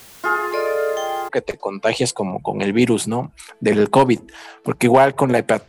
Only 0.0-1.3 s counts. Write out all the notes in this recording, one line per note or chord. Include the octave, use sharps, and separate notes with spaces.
F4 G#4
A4 D5 D#5
G5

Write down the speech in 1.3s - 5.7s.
Que te contagies como con el virus, ¿no? Del COVID, porque igual con la